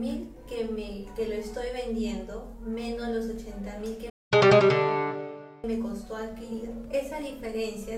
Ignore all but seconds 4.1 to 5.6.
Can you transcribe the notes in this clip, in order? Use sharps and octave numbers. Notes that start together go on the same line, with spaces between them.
G#3
G3
G#3
G3
D3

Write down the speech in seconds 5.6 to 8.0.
me costó adquirir. Esa diferencia